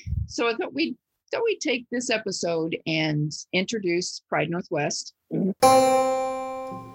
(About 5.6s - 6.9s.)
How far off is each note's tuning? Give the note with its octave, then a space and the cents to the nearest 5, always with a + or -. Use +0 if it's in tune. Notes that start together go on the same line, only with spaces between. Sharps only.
C4 +0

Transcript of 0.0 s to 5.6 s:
so I thought we'd thought we'd take this episode and introduce Pride Northwest, mm-hmm.